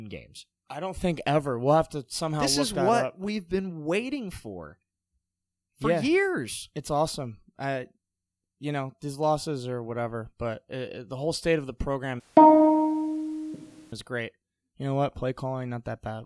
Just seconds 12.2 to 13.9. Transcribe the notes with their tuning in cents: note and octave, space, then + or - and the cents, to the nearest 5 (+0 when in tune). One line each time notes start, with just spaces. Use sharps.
D#4 -5